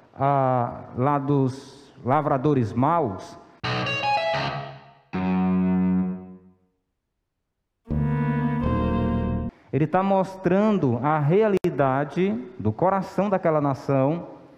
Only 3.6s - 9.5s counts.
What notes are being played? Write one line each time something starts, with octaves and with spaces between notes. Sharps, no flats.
B1
C#5
G#5
E5
C#2
F#2
D2 A#3 B3
D#1 B1 A#3 C5